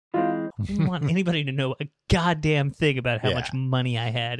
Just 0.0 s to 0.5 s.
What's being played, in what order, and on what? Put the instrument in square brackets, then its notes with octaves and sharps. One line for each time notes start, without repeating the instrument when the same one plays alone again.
[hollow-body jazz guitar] E3 G#3 C4 [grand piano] F4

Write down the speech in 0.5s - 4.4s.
I wouldn't want anybody to know a goddamn thing about how Yeah. much money I had.